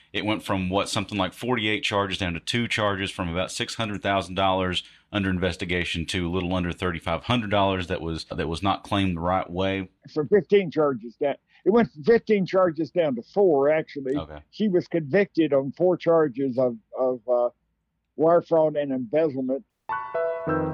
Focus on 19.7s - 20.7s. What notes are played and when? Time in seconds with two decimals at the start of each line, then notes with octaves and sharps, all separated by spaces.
19.89 A5 B5 C#6 F#6
20.14 B4 E5
20.46 F2 D#3 B4 E6 G6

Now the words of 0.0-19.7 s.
It went from what something like 48 charges down to two charges, from about $600,000 under investigation to a little under $3,500 that was that was not claimed the right way. From 15 charges down. It went from 15 charges down to four. Actually, okay. she was convicted on four charges of of uh, wire fraud and embezzlement.